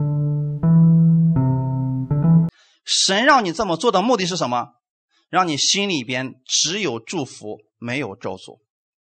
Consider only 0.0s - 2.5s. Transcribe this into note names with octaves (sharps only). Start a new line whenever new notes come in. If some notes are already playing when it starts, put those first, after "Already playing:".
Already playing: D3
E3
C3
D3
E3